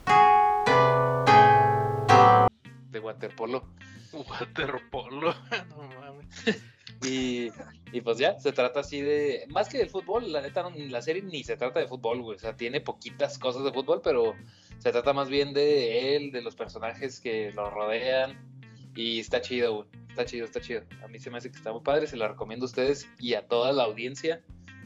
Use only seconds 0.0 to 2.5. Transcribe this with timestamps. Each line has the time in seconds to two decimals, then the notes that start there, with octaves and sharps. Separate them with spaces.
0.07 F#4 G#4
0.66 C3 B4 D5
1.26 A2 A3 G#4 G5
2.09 A2 F#3 B3 C4 G4